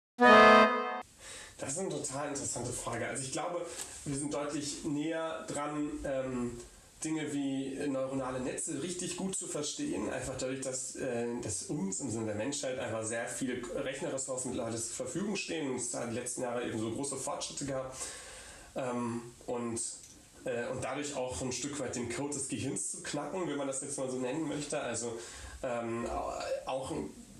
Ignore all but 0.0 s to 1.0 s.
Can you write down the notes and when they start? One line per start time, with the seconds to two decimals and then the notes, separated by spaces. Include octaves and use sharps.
0.21 B3
0.25 D#5
0.28 A3
0.32 C5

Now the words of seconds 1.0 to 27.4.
Das ist eine total interessante Frage. Also ich glaube, wir sind deutlich näher dran, ähm, Dinge wie neuronale Netze richtig gut zu verstehen, einfach dadurch, dass, äh, dass uns im Sinne der Menschheit einfach sehr viele Rechnerressourcen mittlerweile zur Verfügung stehen und es da in den letzten Jahren eben so große Fortschritte gab. Ähm, und äh, und dadurch auch ein Stück weit den Code des Gehirns zu knacken, wenn man das jetzt mal so nennen möchte. Also ähm, auch ein